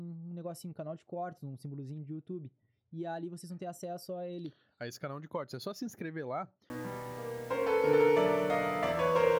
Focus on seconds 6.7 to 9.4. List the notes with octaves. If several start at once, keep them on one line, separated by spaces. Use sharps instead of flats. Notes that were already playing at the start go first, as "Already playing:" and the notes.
Already playing: B2 D#4
G3
A#3
C#4 A#4 C5
A4 B4
D3 A#4
A4
A#4
F#3 D5 E5
A#3 D#5 F5
E2 D5 E5
B4 C#5
A#4 C5